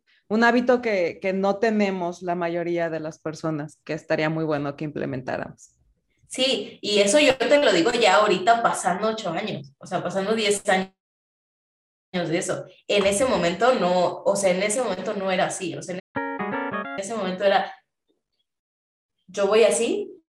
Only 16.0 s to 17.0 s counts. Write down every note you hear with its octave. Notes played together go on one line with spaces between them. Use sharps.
C#4 A#4
G3 G#3 F#4 G#4
B3 C#4 A4 A#4 D5
G3 A3 C#5 D#5
C#4 F5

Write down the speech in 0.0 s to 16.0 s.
un hábito que, que no tenemos la mayoría de las personas, que estaría muy bueno que implementáramos. Sí, y eso yo te lo digo ya ahorita pasando ocho años, o sea, pasando diez años de eso. En ese momento no, o sea, en ese momento no era así, o sea, en